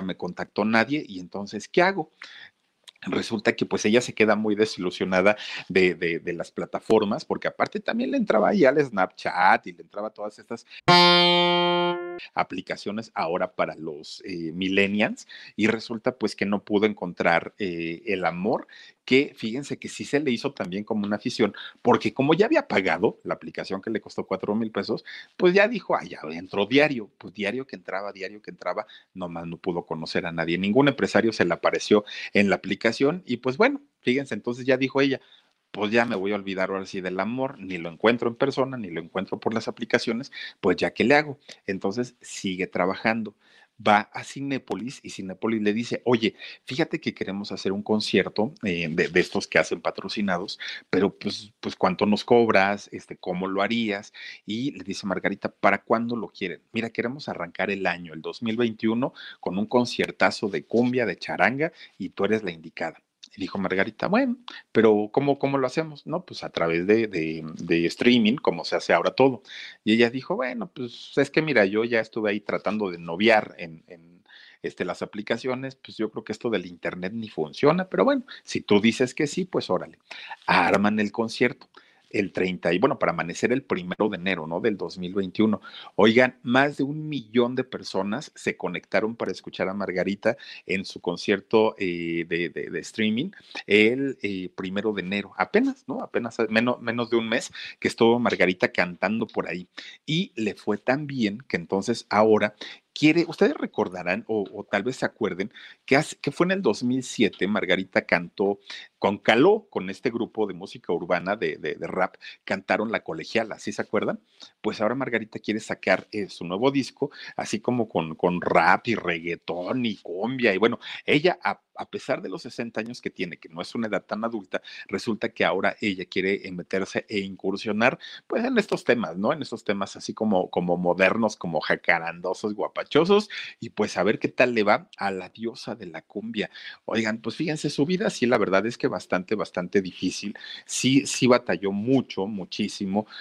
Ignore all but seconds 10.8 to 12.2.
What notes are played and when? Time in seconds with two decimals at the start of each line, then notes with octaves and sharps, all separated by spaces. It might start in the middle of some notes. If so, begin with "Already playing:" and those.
10.88 F3